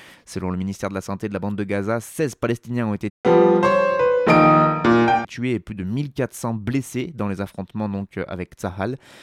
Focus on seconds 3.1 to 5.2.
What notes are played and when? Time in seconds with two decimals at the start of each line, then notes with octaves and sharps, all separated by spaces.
3.25 F3 G3 B3
3.63 C5 C#5
3.99 B4
4.27 A#1 D#3 D#4 D#6 D7
4.84 A#2
5.08 G5